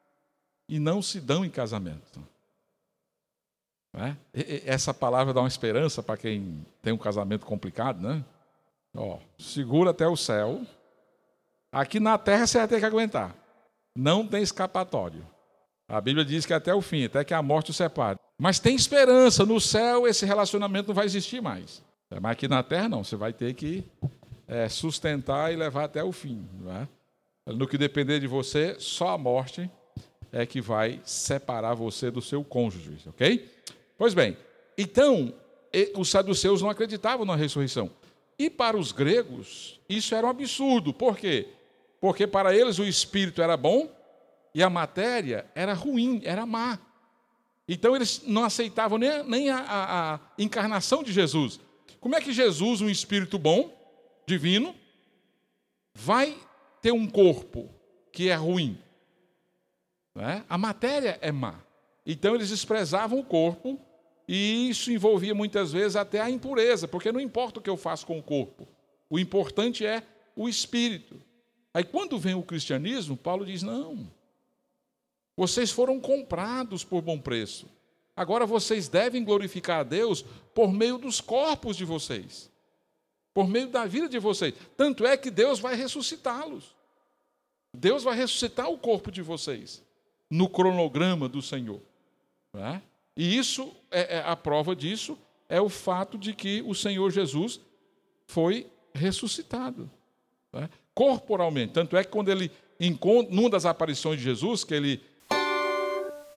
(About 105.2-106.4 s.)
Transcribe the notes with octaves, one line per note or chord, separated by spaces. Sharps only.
D4 F#4 G4 D5 C6